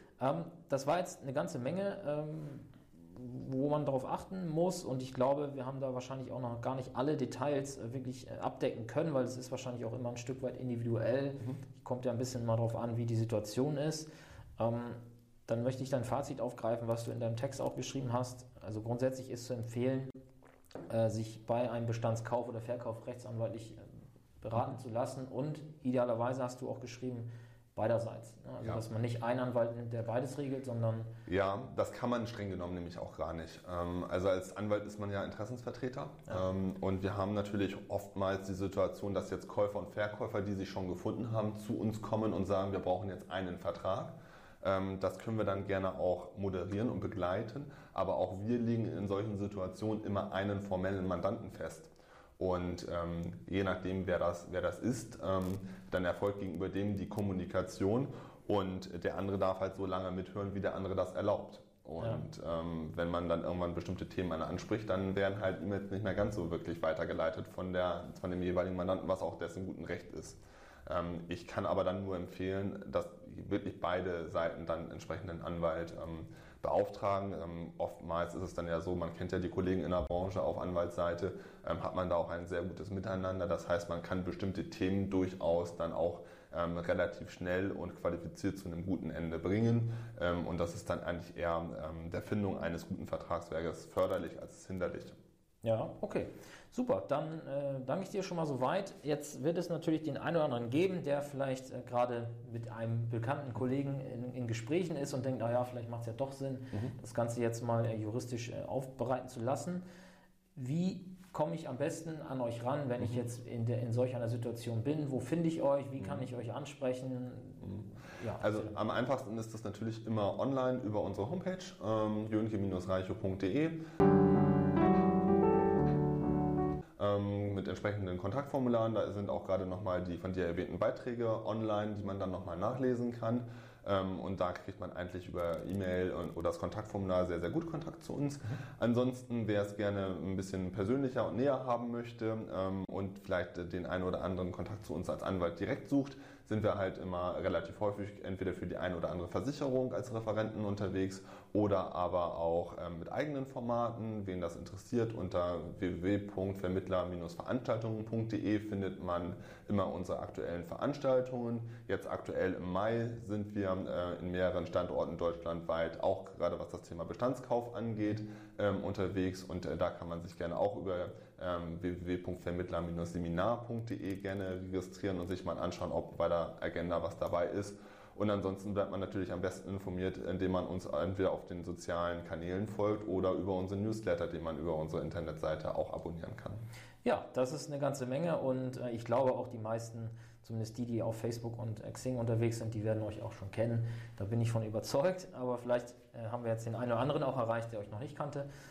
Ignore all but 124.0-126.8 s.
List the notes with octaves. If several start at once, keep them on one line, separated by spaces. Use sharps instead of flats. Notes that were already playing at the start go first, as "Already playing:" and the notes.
Already playing: F#2 D3 G3 G4
F#2 D3 G3
E4
F#2 E3 G3 F#4
F#2 E3 G3 G4
A4
G4
A4
D2 D3 F#3
D2 D3 F#3
F#4